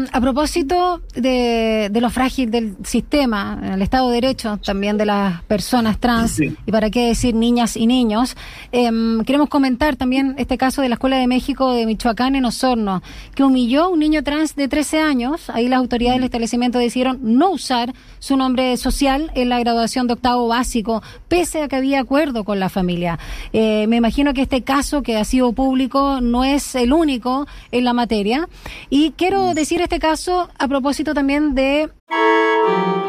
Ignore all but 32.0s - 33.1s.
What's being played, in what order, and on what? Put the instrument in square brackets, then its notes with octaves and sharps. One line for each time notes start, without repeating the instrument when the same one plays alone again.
[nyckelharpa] E4 A4 [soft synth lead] A#5 [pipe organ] B5 C#6 G#6
[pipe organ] F3 F#3 [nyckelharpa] G4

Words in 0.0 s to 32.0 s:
a propósito de, lo frágil del sistema, el Estado de Derecho, también de las personas trans, y para qué decir niñas y niños, em, queremos comentar también este caso de la Escuela de México de Michoacán en Osorno, que humilló a un niño trans de 13 años. Ahí las autoridades del establecimiento decidieron no usar su nombre social en la graduación de octavo básico, pese a que había acuerdo con la familia. Eh, me imagino que este caso que ha sido público no es el único en la materia. Y quiero decir este caso a propósito también de